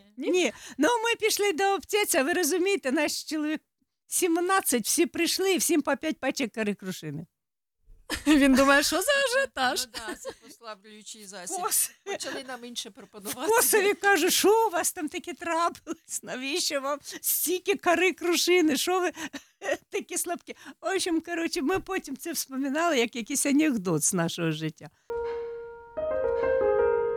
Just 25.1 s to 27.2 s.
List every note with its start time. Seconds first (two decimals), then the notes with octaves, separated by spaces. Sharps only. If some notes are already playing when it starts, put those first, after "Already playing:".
Already playing: A#4
25.97 D#5
26.11 C5
26.24 A#4
26.43 C5
26.61 G#4
26.79 A#4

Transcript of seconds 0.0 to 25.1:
Ні. Ну ми пішли до аптеці, а ви розумієте, наш чоловік 17, всі прийшли і всім по 5 пачок кари крушини. Він думає, що за ажіотаж? Ну, да, це послаблюючий засіб. Кос- Почали нам інше пропонувати. Косові кажу, що у вас там таке трапилось? Навіщо вам стільки кари крушини? Що ви такі слабкі? В общем, коротше, ми потім це вспоминали як якийсь анекдот з нашого життя.